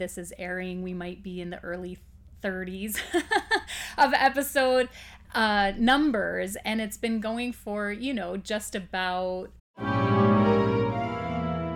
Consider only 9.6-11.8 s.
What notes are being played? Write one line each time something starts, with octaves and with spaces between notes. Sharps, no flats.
A#1 G#2 G3 C#4 E4 G4
A#4
E2 E3 A#3 E4 F5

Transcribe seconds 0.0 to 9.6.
this is airing. We might be in the early 30s of episode uh, numbers, and it's been going for, you know, just about